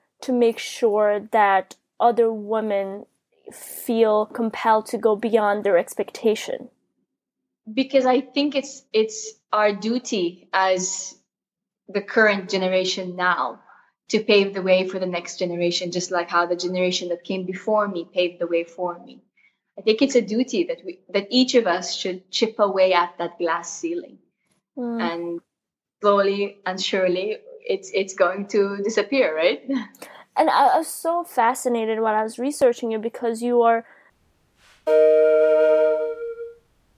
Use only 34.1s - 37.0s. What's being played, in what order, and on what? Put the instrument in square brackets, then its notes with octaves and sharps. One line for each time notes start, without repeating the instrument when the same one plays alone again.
[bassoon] D#4 [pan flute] A#4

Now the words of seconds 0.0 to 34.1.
to make sure that other women feel compelled to go beyond their expectation? Because I think it's it's our duty as the current generation now to pave the way for the next generation, just like how the generation that came before me paved the way for me. I think it's a duty that we that each of us should chip away at that glass ceiling, mm. and slowly and surely, it's it's going to disappear, right? And I was so fascinated while I was researching you because you are